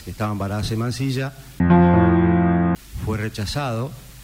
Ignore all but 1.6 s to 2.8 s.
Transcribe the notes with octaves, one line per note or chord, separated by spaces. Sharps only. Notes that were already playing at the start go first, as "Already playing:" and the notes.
Already playing: F2
F3
A2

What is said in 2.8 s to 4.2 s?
fue rechazado.